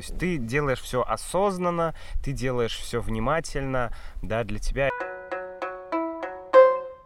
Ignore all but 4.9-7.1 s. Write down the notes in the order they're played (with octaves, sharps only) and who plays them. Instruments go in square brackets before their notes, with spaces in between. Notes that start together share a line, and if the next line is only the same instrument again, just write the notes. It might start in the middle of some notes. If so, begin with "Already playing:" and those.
Already playing: [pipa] B4
F#3
F#3
F#3
E4
F#3
F#3 C5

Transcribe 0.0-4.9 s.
есть ты делаешь все осознанно, ты делаешь все внимательно, да, для тебя